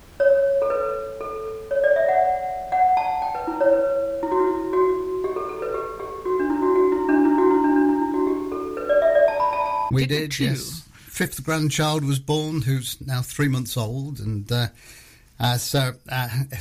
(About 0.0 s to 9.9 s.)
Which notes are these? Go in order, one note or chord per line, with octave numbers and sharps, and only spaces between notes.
C#5
A4
B4
A4
C#5
D5
E5
F#5
F#5
A5
G5
B4
E4
C#5
B4
E4
F#4
E4
F#4
G4
A4
A4
B4
G4
G4
F#4
D4
E4
F#4
F#4
E4
D4
E4
F#4
E4
D4
D4
E4
E4
F#4
G4
A4
B4
D5
E5
D5
A5
B5
A5
A5